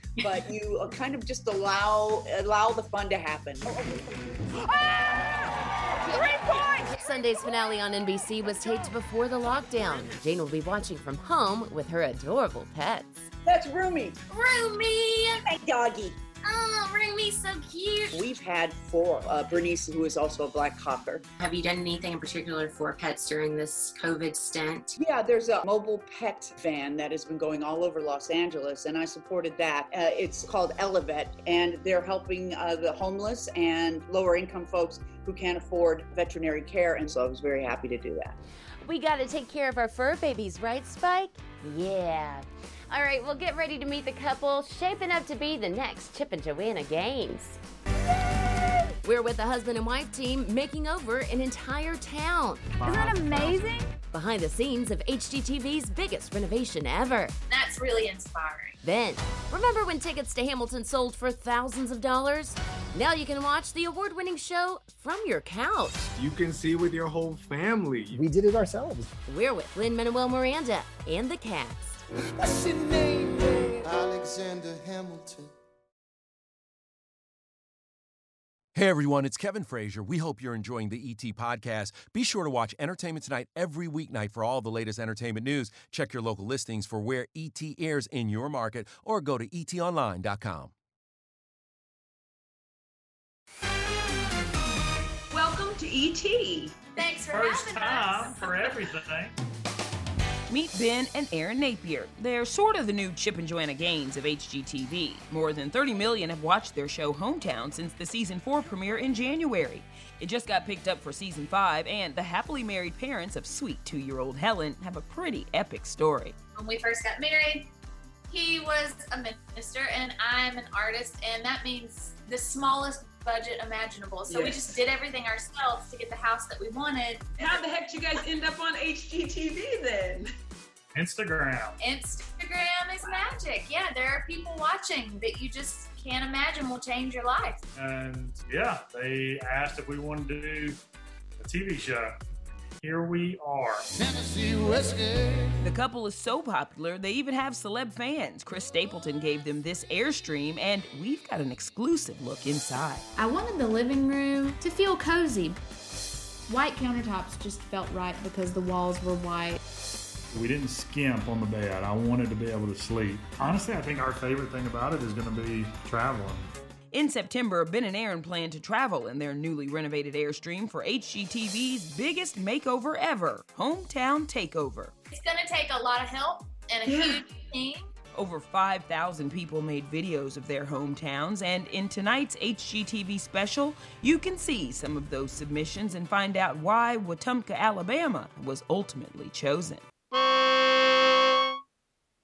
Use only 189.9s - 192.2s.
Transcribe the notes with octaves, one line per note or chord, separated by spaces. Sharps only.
C4 C#6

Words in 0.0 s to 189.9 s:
But you uh, kind of just allow allow the fun to happen. Three points! Sunday's finale on NBC was taped before the lockdown. Jane will be watching from home with her adorable pets. That's Roomy. Roomy! Hey, doggy. Oh, Roomy's so cute. We've had four. Uh, Bernice, who is also a black cocker. Have you done anything in particular for pets during this COVID stint? Yeah, there's a mobile pet van that has been going all over Los Angeles, and I supported that. Uh, it's called Elevet, and they're helping uh, the homeless and lower income folks who can't afford veterinary care, and so I was very happy to do that. We gotta take care of our fur babies, right, Spike? Yeah. All right, well, get ready to meet the couple shaping up to be the next Chip and Joanna Gaines. We're with the husband and wife team making over an entire town. Isn't that amazing? Behind the scenes of HGTV's biggest renovation ever. That's really inspiring. Then, remember when tickets to Hamilton sold for thousands of dollars? Now you can watch the award winning show from your couch. You can see with your whole family. We did it ourselves. We're with Lin-Manuel Miranda and the cast. What's your name, man? Alexander Hamilton. Hey everyone, it's Kevin Frazier. We hope you're enjoying the ET podcast. Be sure to watch Entertainment Tonight every weeknight for all the latest entertainment news. Check your local listings for where ET airs in your market or go to etonline.com. to ET. Thanks for First having time us. for everything. Meet Ben and Erin Napier. They're sort of the new Chip and Joanna Gaines of HGTV. More than 30 million have watched their show Hometown since the season 4 premiere in January. It just got picked up for season 5, and the happily married parents of sweet two year old Helen have a pretty epic story. when we first got married, he was a minister and I'm an artist, and that means the smallest budget imaginable. So we just did everything ourselves to get the house that we wanted. How the heck did you guys end up on HGTV then? Instagram. Instagram is magic. Yeah, there are people watching that you just can't imagine will change your life. And yeah, they asked if we wanted to do a TV show. Here we are. The couple is so popular, they even have celeb fans. Chris Stapleton gave them this Airstream, and we've got an exclusive look inside. I wanted the living room to feel cozy. White countertops just felt right because the walls were white. We didn't skimp on the bed. I wanted to be able to sleep. Honestly, I think our favorite thing about it is going to be traveling. In September, Ben and Erin plan to travel in their newly renovated Airstream for HGTV's biggest makeover ever Hometown Takeover. It's going to take a lot of help and a huge team. Over 5,000 people made videos of their hometowns, and in tonight's HGTV special, you can see some of those submissions and find out why Wetumpka, Alabama was ultimately chosen.